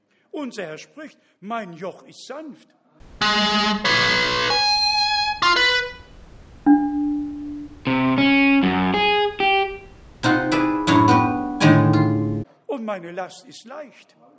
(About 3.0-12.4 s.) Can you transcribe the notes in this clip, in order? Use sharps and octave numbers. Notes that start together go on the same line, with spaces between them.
G#3
B4 C#5
G#5
F4
B4
D4
C3
C#4
F#2
G#4
G4
C3 D#4 F4 F#5
E4 G#4 B4 D5 E5
F#2 A2 D4 E4 C#5 A#5
B3 F#4 G4 B4
A2 D3 D#3 G#3 D5 G#5
F4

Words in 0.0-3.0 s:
Unser Herr spricht, mein Joch ist sanft